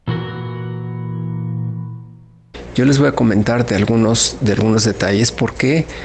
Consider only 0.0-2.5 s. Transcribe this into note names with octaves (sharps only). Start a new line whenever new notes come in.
A#2 E3 F#4 A#4